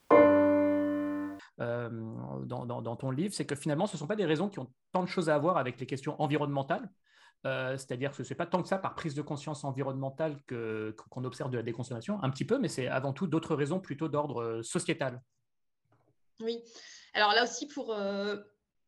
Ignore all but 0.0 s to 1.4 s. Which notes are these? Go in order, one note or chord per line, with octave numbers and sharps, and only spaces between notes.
G2 D4 C6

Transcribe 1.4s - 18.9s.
dans, dans, dans, ton livre, c'est que finalement, ce ne sont pas des raisons qui ont tant de choses à voir avec les questions environnementales. Euh, c'est-à-dire que ce n'est pas tant que ça par prise de conscience environnementale qu'on observe de la déconsommation, un petit peu, mais c'est avant tout d'autres raisons plutôt d'ordre euh, sociétal. Oui. Alors là aussi, pour, euh,